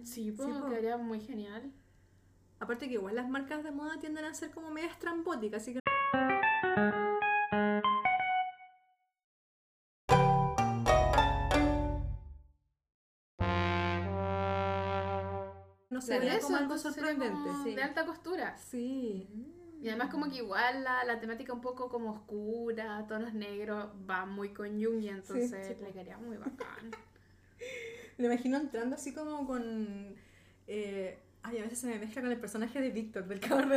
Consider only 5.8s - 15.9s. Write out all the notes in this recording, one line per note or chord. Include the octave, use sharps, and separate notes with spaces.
C#5
C4
G4
A5
F#4
G#3
G#4
G#5
G#3
C6
F#5
F#5
D1 C#3 F3 G4 B4 G5
A#2 G4
G1 C#2 E3 F#4 D#5
C#3 A5
F#3 D4
F#2 F3
G3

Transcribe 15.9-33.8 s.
no sería Eso, como algo sorprendente. como Sí. De alta costura. Sí. Y además como que igual la, la temática un poco como oscura, tonos negros, va muy con Jungi, entonces Sí, sí, le quedaría muy bacán. Me imagino entrando así como con... eh, ay, a veces se me mezcla con el personaje de Víctor, del cabrón de